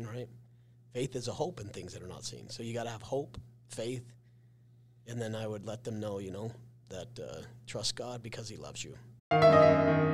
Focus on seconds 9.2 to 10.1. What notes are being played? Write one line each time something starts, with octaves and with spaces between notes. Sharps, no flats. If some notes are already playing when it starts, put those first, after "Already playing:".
D#3 F5
E5
F#2 D#5
E5
F#2
D#3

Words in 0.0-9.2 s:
Right? Faith is a hope in things that are not seen. So you got to have hope, faith, and then I would let them know, you know, that uh, trust God because He loves you,